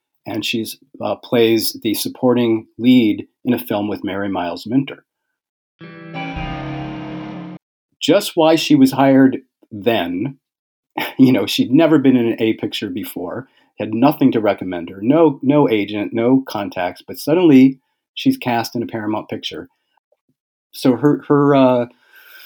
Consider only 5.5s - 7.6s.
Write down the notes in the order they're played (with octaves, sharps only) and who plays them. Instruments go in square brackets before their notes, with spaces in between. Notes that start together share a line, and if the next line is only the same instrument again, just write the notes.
[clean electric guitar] E3 G3
[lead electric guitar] D#3 G5 [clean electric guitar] E3 C#4 B4
[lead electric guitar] C#2 F3 [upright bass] C#3 [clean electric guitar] D#4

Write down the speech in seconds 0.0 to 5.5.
And she uh, plays the supporting lead in a film with Mary Miles Minter.